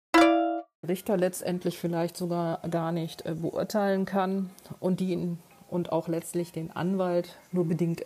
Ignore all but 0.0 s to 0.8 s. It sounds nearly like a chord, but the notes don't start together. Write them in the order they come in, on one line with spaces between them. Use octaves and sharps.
E4 F5 D5